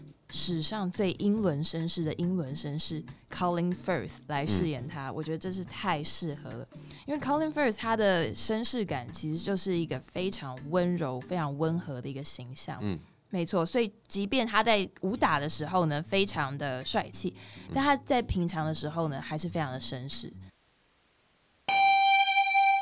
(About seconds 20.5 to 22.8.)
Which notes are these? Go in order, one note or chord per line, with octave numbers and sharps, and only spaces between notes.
G5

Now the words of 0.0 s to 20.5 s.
史上最英伦绅士的英伦绅士 Colin Firth 来饰演他，嗯、我觉得这是太适合了。因为 Colin Firth 他的绅士感其实就是一个非常温柔、非常温和的一个形象。嗯，没错。所以即便他在武打的时候呢，非常的帅气，但他在平常的时候呢，还是非常的绅士。